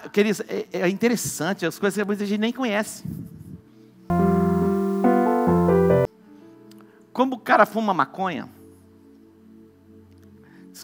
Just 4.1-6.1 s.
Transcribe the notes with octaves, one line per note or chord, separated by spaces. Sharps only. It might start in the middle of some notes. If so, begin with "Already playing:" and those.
Already playing: F2 F4
G3
G3
B3 F4
F4 A4
F2 F4 A4
G4 B4
C3 B4 D5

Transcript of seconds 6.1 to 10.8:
Como o cara fuma maconha, diz